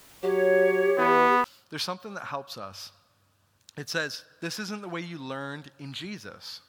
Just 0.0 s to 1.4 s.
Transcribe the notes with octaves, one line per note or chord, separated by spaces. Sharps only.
F#3 G4 C#5
E3 B3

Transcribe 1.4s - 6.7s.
there's something that helps us. It says, this isn't the way you learned in Jesus.